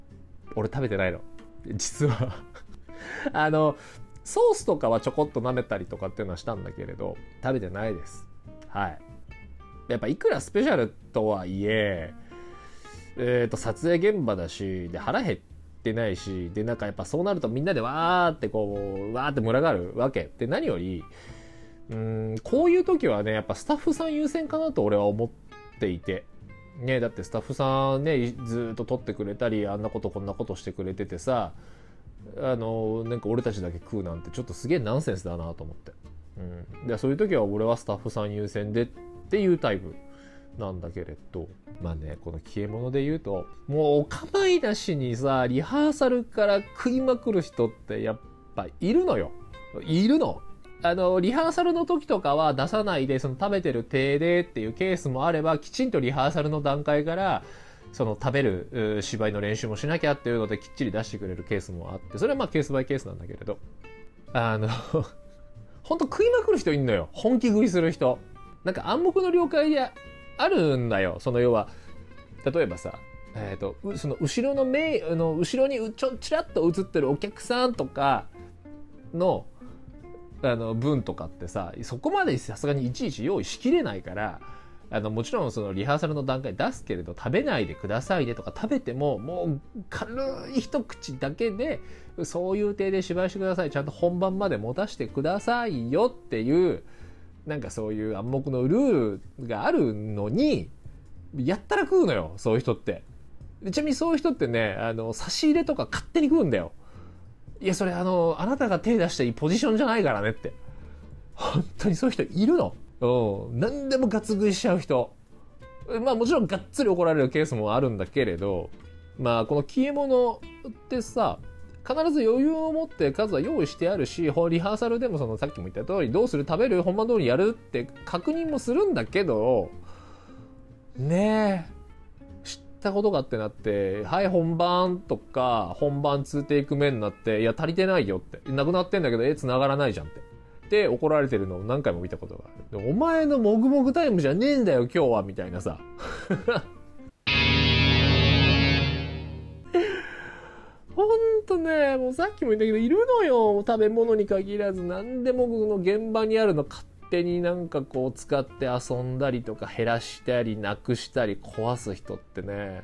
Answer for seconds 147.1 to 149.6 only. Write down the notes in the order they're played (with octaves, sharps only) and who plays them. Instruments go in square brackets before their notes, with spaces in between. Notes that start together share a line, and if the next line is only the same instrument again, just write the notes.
[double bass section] A1 D#2 [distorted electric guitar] C#3